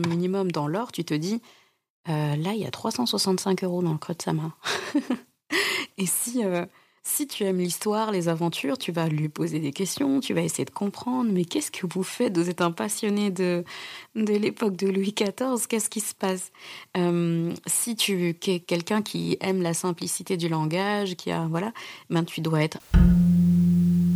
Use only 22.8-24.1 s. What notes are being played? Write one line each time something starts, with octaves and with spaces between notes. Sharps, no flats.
F#2 F3